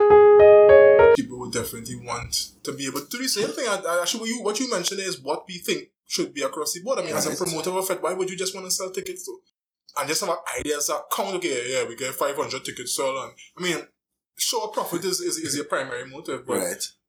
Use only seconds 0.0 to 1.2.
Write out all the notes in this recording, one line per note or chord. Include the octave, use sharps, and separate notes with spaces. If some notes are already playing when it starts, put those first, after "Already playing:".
Already playing: G#4
G#4
D#5
C#5
A#4